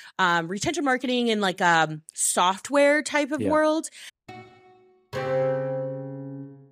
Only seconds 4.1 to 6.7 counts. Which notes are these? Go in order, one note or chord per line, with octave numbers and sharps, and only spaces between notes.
F#4
C#3 C4 G4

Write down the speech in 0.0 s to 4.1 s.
um, retention marketing, and like um software type of Yeah. world.